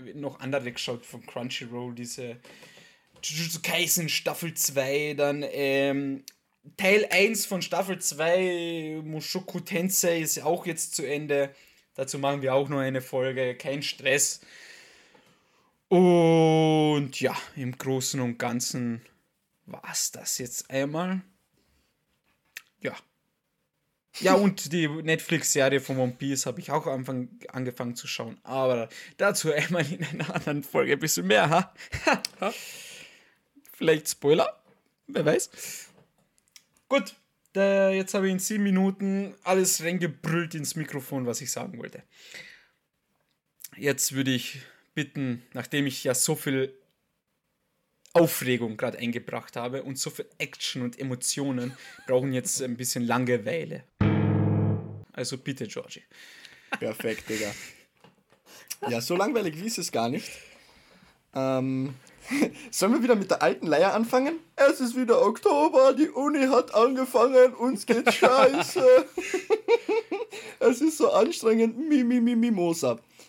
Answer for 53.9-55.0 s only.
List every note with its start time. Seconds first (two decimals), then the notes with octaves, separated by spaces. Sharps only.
54.01 G#2 D3 E3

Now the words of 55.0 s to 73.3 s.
Also bitte, Georgie. Perfekt, Digga. Ja, so langweilig wie ist es gar nicht. Ähm, sollen wir wieder mit der alten Leier anfangen? Es ist wieder Oktober, die Uni hat angefangen, uns geht scheiße. es ist so anstrengend, mi, mi, mi, Mimosa.